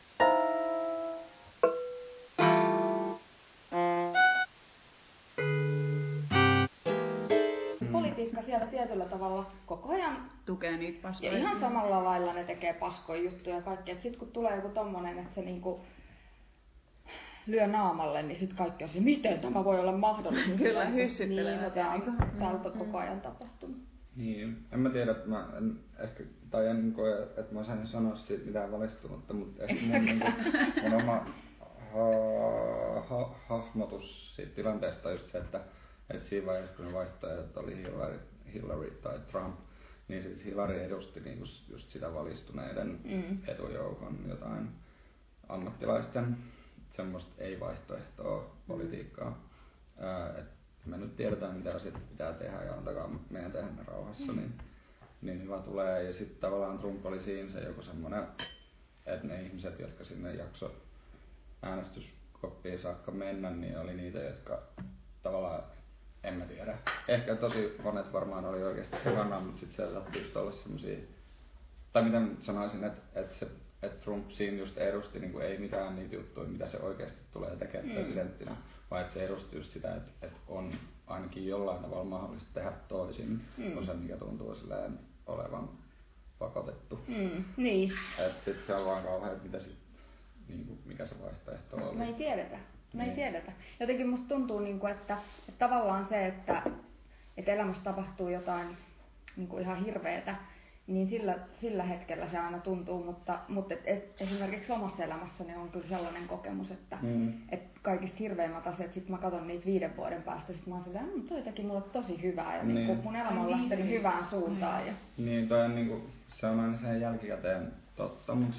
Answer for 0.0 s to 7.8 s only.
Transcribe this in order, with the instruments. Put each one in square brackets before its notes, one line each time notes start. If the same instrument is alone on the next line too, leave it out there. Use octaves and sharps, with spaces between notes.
[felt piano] D#4 F5 G#5 [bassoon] E4 [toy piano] C5 D#5 B5 [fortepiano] A#5
[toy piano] B4
[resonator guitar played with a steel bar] E3 G3 A3 F4
[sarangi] F3
F#5
[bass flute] D3 [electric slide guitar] G#4 B4
[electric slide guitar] G2 C3 [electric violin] G4 F#5
[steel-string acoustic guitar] E3 G#3 A#3 G4
D#4 G#4 A4 C5 D5 E5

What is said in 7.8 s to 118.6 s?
Mm. politiikka siellä tietyllä tavalla koko ajan tukee niitä ja paskoja. ihan samalla lailla ne tekee paskoja juttuja ja kaikki. Sitten kun tulee joku tommonen, että se niinku lyö naamalle, niin sitten kaikki on se, miten tämä voi olla mahdollista. Kyllä, hyssyttelevät Niin, tää on, niinku- täältä on mm, koko ajan tapahtunut. Niin, en mä tiedä, että mä en ehkä, tai en koe, että mä osaisin sanoa siitä mitään valistunutta, mutta ehkä mun, niinku, mun oma ha, ha, hahmotus siitä tilanteesta on just se, että, että siinä vaiheessa kun ne vaihtoehdot oli Hillary, Hillary tai Trump, niin siis Hillary edusti niinku just sitä valistuneiden Mm. etujoukon jotain ammattilaisten semmoista ei-vaihtoehtoa politiikkaa. Ää, et me nyt tiedetään, mitä asiat pitää tehdä ja antakaa meidän tehdä ne rauhassa, niin, niin hyvä tulee. Ja sitten tavallaan Trump oli siinä se joku semmoinen, että ne ihmiset, jotka sinne jakso äänestyskoppiin saakka mennä, niin oli niitä, jotka tavallaan, en mä tiedä. Ehkä tosi monet varmaan oli oikeasti se kannan, mutta sitten siellä just olla semmosia, tai miten sanoisin, että, että se että Trump siinä just edusti niin kuin ei mitään niitä juttuja, mitä se oikeasti tulee tekemään Mm. presidenttinä, vaan että se edusti just sitä, että, että on ainakin jollain tavalla mahdollista tehdä toisin Mm. kuin se, mikä tuntuu silleen olevan pakotettu. Mm, niin. Että sit se on vaan kauhean, että mitä sit, niin kuin, mikä se vaihtoehto oli. Me ei tiedetä. Me ei Niin. tiedetä. Jotenkin musta tuntuu, niin kuin, että, että tavallaan se, että, että elämässä tapahtuu jotain niin kuin ihan hirveetä, niin sillä, sillä hetkellä se aina tuntuu, mutta, mutta et, et, esimerkiksi omassa elämässäni on kyllä sellainen kokemus, että Mm. et kaikista hirveimmät asiat, sit mä katson niitä viiden vuoden päästä, sit mä oon silleen, mmm, toi teki mulle tosi hyvää ja Niin. niin. mun elämä on Ai lähtenyt niin. hyvään suuntaan. Ja, Niin, toi on niinku, se on aina sen jälkikäteen totta, mutta